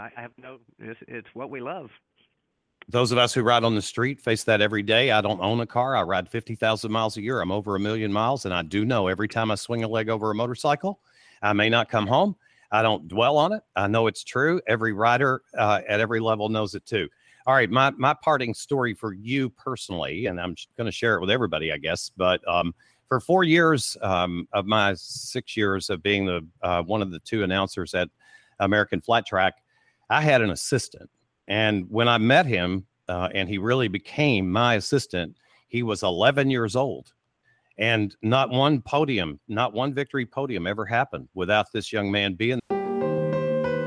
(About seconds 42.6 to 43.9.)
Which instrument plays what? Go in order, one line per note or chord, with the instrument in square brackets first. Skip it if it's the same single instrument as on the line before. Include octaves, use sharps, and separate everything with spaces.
[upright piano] G3 [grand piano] G4
[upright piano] A#3
[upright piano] D#3 [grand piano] C5
[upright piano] D#3
[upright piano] G3 [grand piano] C5
[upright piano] A#3
[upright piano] D#3 [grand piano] B4